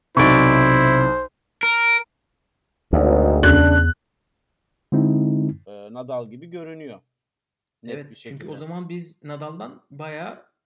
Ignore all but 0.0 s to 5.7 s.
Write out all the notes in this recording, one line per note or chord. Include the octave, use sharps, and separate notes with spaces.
B1 C3 E4 C5 D5 C#6
A#4
G#1 D2 G#2
E2 C#3 D4 F#6
D3 G#3 C4 D#4 E4